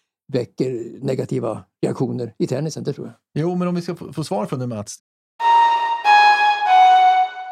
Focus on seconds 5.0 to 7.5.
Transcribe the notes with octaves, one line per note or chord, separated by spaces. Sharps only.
A#5
G#5
F#5